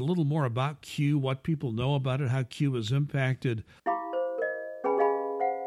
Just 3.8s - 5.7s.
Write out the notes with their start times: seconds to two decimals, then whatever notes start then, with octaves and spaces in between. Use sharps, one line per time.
3.86 E4 G4 F5 B5 D6
4.13 C5
4.38 A#4 D#5
4.84 C#4 G#4 B4 G5 G#5 B5
4.97 G4 G#4 D#5 F5 G#5 B5
5.40 C5 F5 F#5